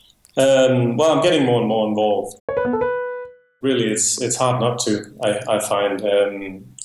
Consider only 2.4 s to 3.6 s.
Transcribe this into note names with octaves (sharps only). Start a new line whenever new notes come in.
C#5
B4
B3
A4
B4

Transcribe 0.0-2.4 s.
Um, well, I'm getting more and more involved.